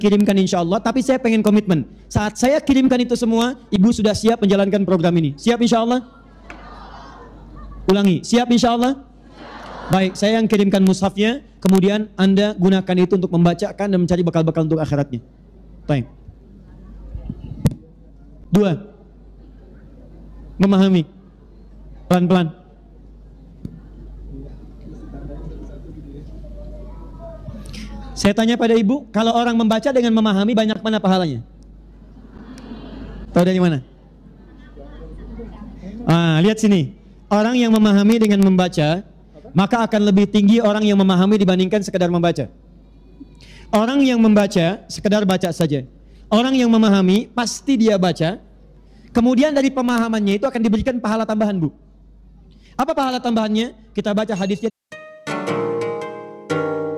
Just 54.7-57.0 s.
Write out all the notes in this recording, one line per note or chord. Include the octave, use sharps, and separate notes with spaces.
D#5
F#3 G3 A3 D4
A#2 D#3 F3 G#3 A3
G#3
C5
G2 D#3 G3 C#4 A#5